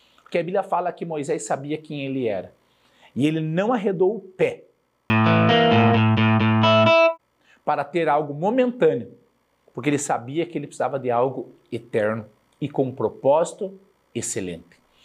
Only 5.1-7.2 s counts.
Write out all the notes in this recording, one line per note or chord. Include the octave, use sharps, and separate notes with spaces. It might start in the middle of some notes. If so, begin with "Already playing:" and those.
Already playing: A2
E3
A#3
A2
A2
A2
A2
E4
E4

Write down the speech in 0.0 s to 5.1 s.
porque a Bíblia fala que Moisés sabia quem ele era. E ele não arredou o pé